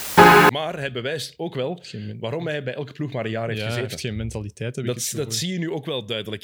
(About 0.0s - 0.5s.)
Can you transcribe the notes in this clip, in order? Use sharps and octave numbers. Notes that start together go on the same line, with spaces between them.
D2 D3 F3 G#4 G#5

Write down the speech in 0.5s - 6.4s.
Maar hij bewijst ook wel waarom hij bij elke ploeg maar een jaar heeft Ja, hij gezeten. heeft geen mentaliteit. Heb Dat, dat zie je nu ook wel duidelijk.